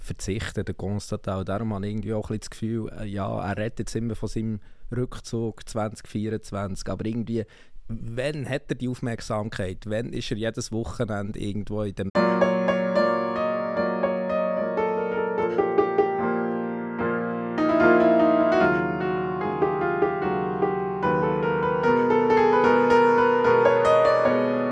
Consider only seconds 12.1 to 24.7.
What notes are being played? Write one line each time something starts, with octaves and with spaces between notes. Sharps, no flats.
A#2 F#3 A#3 D5
C#5
C#5
A#2 F#3 A#3 D5
D#5
A#2 F#3 A#3 D5
C#5
D#5
A#2 F#3 A#3 D5
A4
A#4
A#4
A4
A#2 F3 A#3 A4
G4
G4
G4
A#2 F3 A#3
A#2 F3 A#3
D#4
E4
A#2 F3 A#3 F4
E4
D#4
E4
F#4
D#2 C#3 F#3 F4
F#4
D#2 C#3 F#3 G#4
G4
F4
G4
D#2 C#3 F#3 F#4
G4
D#2 C#3 F#3 B4
A4
A#4
B4
B2 G#3 B3 A#4
A4
A4
G#4
B4
B2 G#3 B3 A#4
A#4
B4
B2 G#3 B3 A#4
C#5
D#5
D5
B2 G#3 B3 C#5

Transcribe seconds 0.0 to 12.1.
verzichten, der Konstantin. Darum habe ich irgendwie auch ein bisschen das Gefühl, äh, ja, er redet jetzt immer von seinem Rückzug 2024, aber irgendwie wann hat er die Aufmerksamkeit? Wann ist er jedes Wochenende irgendwo in den